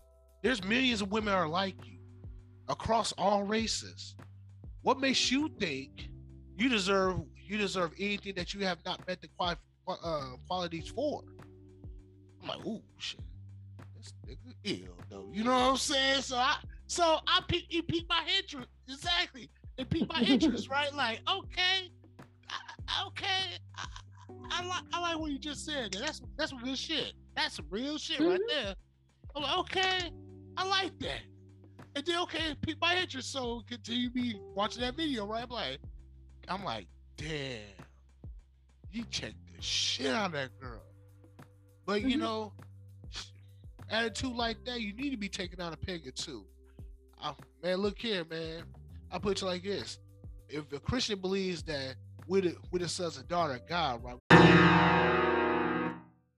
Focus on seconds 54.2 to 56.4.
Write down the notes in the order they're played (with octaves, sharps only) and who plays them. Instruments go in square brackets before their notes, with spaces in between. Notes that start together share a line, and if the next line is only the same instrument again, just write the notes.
[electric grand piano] E2 B2 D#3 F3 A6